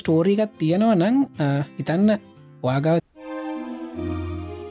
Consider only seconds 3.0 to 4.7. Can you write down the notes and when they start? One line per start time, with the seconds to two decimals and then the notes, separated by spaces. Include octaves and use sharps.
3.13 D#4 C5 G5 A5
3.53 B3 E4
3.90 F2 D#4 F4 D#5 D6
4.37 F4 G#4